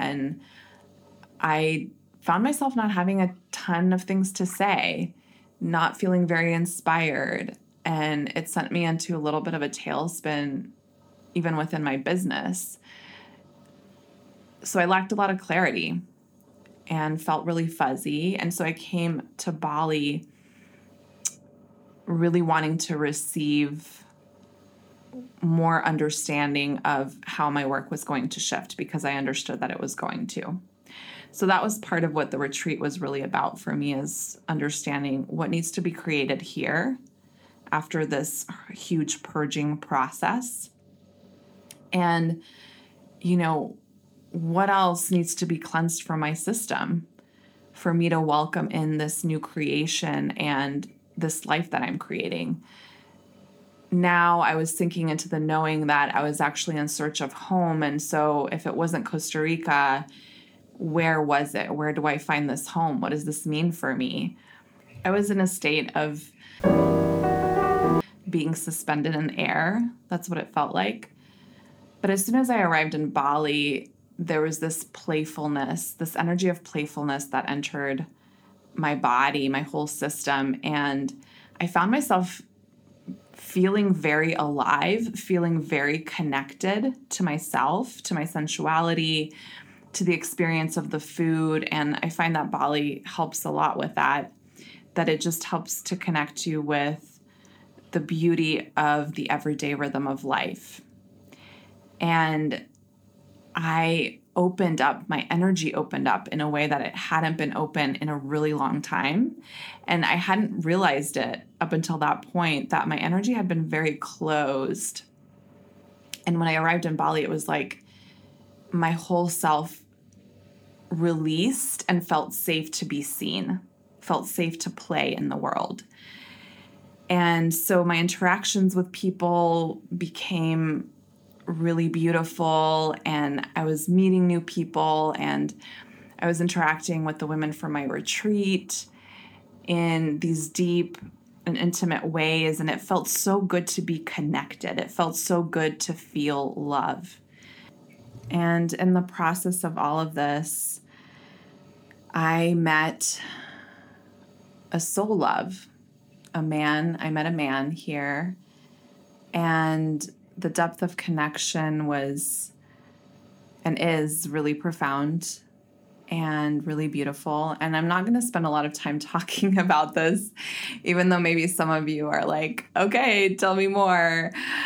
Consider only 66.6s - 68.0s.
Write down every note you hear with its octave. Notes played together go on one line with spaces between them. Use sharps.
F#1 F#2 E3 G3 B3 C#5
F#4
F#4
G4
F#4
E3 B3 G4